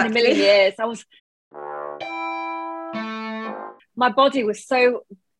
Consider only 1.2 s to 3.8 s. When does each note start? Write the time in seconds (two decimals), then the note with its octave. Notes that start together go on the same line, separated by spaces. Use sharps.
1.52 D2
2.02 E4 G5
2.95 A3
3.43 G#1 A#2 C4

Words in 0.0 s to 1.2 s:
in a million years. I was,